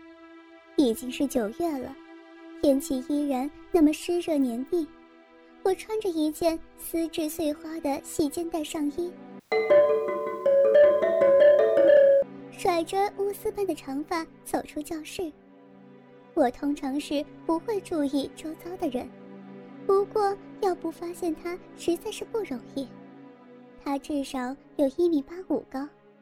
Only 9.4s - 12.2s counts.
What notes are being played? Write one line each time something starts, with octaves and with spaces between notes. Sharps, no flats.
A4 F#5
F#4 D5
A4
F#4
F#4
C#5
A4
D5
F#4
F#4 E5
F#4 C#5
F#4 D5
A4 E5
E4 C#5
D5
C#5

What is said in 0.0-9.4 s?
已经是九月了，天气依然那么湿热黏腻。我穿着一件丝质碎花的细肩带上衣，